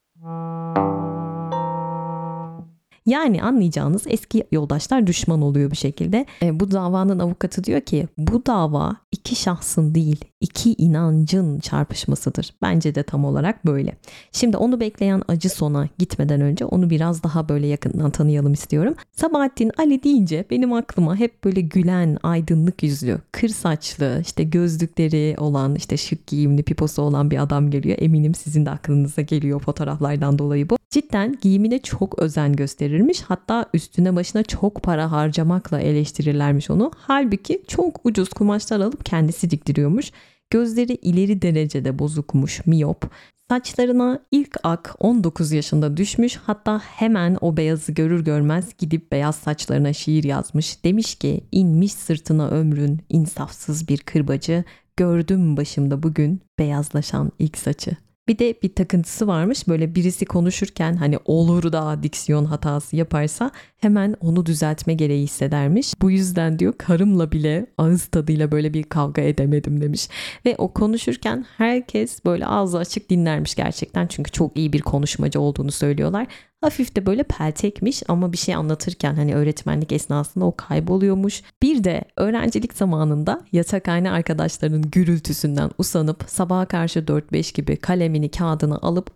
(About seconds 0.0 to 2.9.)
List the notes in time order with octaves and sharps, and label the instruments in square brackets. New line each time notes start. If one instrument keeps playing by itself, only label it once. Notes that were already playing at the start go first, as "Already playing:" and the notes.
[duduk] E3
[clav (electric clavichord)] G2
[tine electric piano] C5 A#5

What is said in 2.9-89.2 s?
Yani anlayacağınız eski yoldaşlar düşman oluyor bir şekilde. E, bu davanın avukatı diyor ki bu dava iki şahsın değil iki inancın çarpışmasıdır. Bence de tam olarak böyle. Şimdi onu bekleyen acı sona gitmeden önce onu biraz daha böyle yakından tanıyalım istiyorum. Sabahattin Ali deyince benim aklıma hep böyle gülen, aydınlık yüzlü, kır saçlı, işte gözlükleri olan, işte şık giyimli, piposu olan bir adam geliyor. Eminim sizin de aklınıza geliyor fotoğraflardan dolayı bu. Cidden giyimine çok özen gösterirmiş. Hatta üstüne başına çok para harcamakla eleştirirlermiş onu. Halbuki çok ucuz kumaşlar alıp kendisi diktiriyormuş. Gözleri ileri derecede bozukmuş, miyop. Saçlarına ilk ak 19 yaşında düşmüş hatta hemen o beyazı görür görmez gidip beyaz saçlarına şiir yazmış. Demiş ki inmiş sırtına ömrün insafsız bir kırbacı gördüm başımda bugün beyazlaşan ilk saçı. Bir de bir takıntısı varmış. Böyle birisi konuşurken hani olur da diksiyon hatası yaparsa hemen onu düzeltme gereği hissedermiş. Bu yüzden diyor karımla bile ağız tadıyla böyle bir kavga edemedim demiş. Ve o konuşurken herkes böyle ağzı açık dinlermiş gerçekten çünkü çok iyi bir konuşmacı olduğunu söylüyorlar. Hafif de böyle peltekmiş ama bir şey anlatırken hani öğretmenlik esnasında o kayboluyormuş. Bir de öğrencilik zamanında yatakhane arkadaşlarının gürültüsünden usanıp sabaha karşı 4-5 gibi kalemini kağıdını alıp